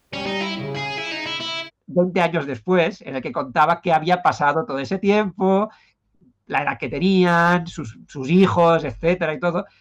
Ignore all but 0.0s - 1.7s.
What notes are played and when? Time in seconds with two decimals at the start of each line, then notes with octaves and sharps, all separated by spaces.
0.13 G3 C#4
0.26 D#4
0.40 E4
0.55 C#3
0.76 G#4
0.97 E4
1.11 D#4
1.26 E4
1.40 E4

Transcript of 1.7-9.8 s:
20 años después en el que contaba qué había pasado todo ese tiempo, la edad que tenían, sus, hijos, etcétera y todo,